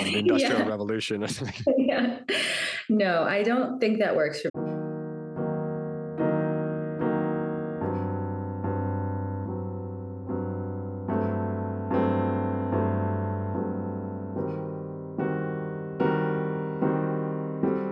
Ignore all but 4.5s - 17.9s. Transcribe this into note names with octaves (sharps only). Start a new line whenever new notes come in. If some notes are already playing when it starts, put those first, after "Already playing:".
D#3 F#3 A#3 D#4
D#3 F#3 A#3 D#4
D#3 F#3 A#3 D#4
D#3 F#3 A#3 D#4
G2 F#3 C4
G2 F#3 C4
G2 F#3 C4
G2 F#3 C4
G2 F#3 A3 C4
G2 F#3 A3 C4
G2 F#3 A3 C4
G2 F#3 A3 C4
D#3 G3 C4 F#4 A#4
D#3 G3 C4 F#4 A#4
D#3 G3 C4 F#4 A#4
D#3 G3 C4 F#4 A#4
G3 C4 F#4 A4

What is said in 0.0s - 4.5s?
the industrial Yeah. revolution or something. yeah. No, I don't think that works for